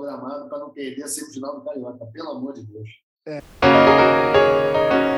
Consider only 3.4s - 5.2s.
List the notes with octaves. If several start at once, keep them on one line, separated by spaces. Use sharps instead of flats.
C#3 A#3 C#4 F#4
D#4
D#4 G#4
F#4 A#4
G#4 C#5
D#4
C#4 F#4